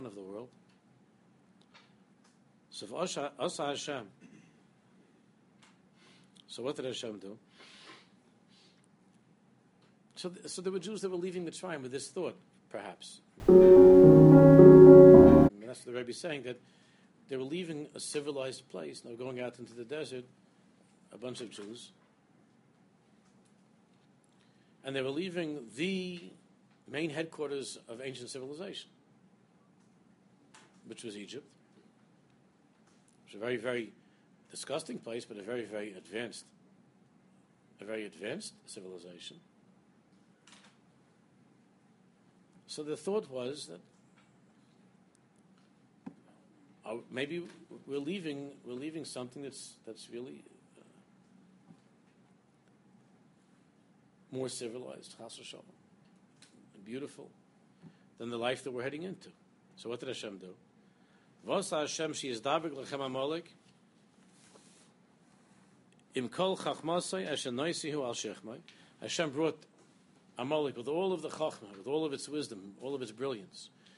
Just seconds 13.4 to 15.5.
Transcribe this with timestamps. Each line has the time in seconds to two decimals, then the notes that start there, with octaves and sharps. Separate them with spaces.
13.48 F#3
13.76 C#4
14.03 D#3
14.32 C#4
14.59 F#3
14.87 C#4
15.14 D#2